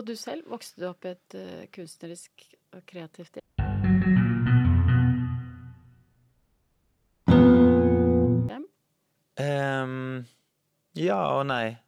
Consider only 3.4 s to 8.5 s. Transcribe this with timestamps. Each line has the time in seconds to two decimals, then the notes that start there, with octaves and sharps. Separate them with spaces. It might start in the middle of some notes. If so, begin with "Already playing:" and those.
3.58 G1
3.84 F#3
4.01 F#3
4.16 A#2
4.46 B2
4.65 F2
4.88 B2
7.28 F2 A#2 B3